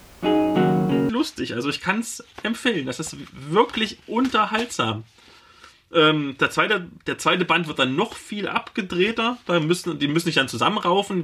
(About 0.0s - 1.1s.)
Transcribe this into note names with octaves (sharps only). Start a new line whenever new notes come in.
F#2 F#3 D#4 G#4
D#2 C#3 F#3 A#3 F#4
C#3 A#3